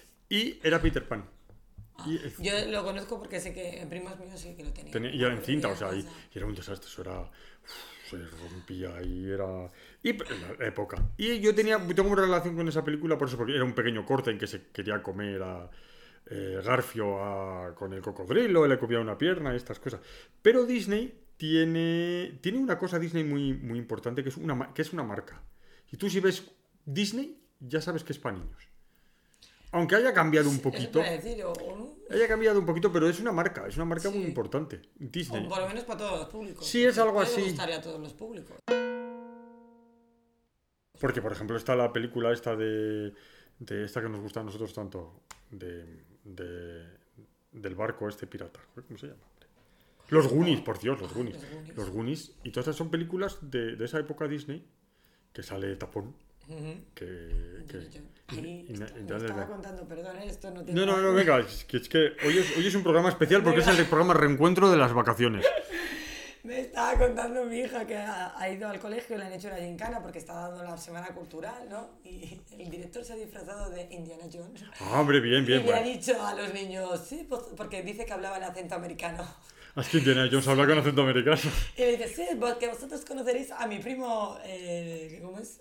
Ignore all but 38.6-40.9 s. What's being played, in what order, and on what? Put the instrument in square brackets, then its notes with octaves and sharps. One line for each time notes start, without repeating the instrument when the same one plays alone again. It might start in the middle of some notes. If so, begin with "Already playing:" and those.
[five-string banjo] A#3 B4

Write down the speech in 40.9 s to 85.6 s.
Porque, por ejemplo, está la película esta de, de esta que nos gusta a nosotros tanto, de, de- del barco este pirata. ¿Cómo se llama? Los Goonies, por Dios, los Goonies. Los Goonies. Los Goonies. Y todas estas son películas de, de esa época Disney, que sale Tapón, Que... que- Yo- y- Ay, y- esto- y me dale- estaba contando, perdón, esto no tiene No, no, no, venga, es que, es que hoy, es, hoy es un programa especial porque es el programa reencuentro de las vacaciones. Me estaba contando mi hija que ha, ha ido al colegio y le han hecho una gincana porque está dando la semana cultural, ¿no? Y el director se ha disfrazado de Indiana Jones. Ah, hombre, bien, bien, y le ha dicho a los niños, sí, pues, porque dice que hablaba en acento americano. Es que Indiana Jones habla con acento americano. Y le dice, sí, porque vosotros conoceréis a mi primo, eh, ¿cómo es?